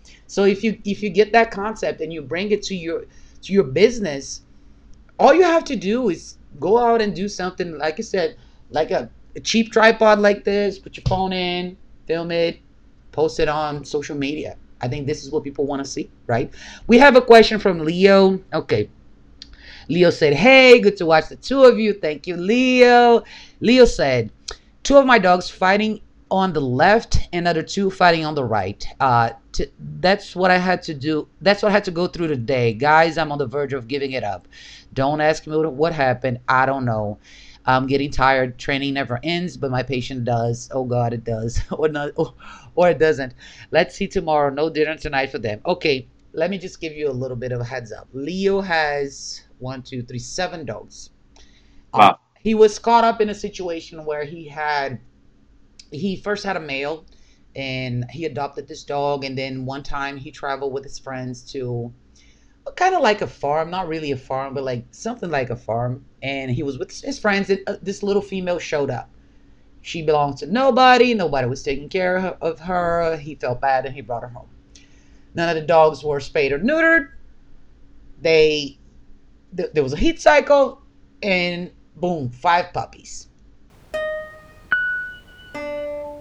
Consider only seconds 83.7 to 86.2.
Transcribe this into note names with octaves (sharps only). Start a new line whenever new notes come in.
D#5
F#6
D4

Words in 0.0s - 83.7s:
So if you if you get that concept and you bring it to your to your business, all you have to do is go out and do something like I said, like a, a cheap tripod like this, put your phone in, film it, post it on social media. I think this is what people want to see, right? We have a question from Leo. Okay. Leo said, Hey, good to watch the two of you. Thank you, Leo. Leo said, Two of my dogs fighting on the left and other two fighting on the right. Uh, to, that's what I had to do. That's what I had to go through today. Guys, I'm on the verge of giving it up. Don't ask me what happened. I don't know. I'm getting tired. Training never ends, but my patient does. Oh God, it does, or not, or, or it doesn't. Let's see tomorrow. No dinner tonight for them. Okay, let me just give you a little bit of a heads up. Leo has one, two, three, seven dogs. Wow. Um, he was caught up in a situation where he had he first had a male and he adopted this dog and then one time he traveled with his friends to kind of like a farm not really a farm but like something like a farm and he was with his friends and uh, this little female showed up. She belonged to nobody nobody was taking care of her he felt bad and he brought her home. None of the dogs were spayed or neutered. They th- there was a heat cycle and boom five puppies.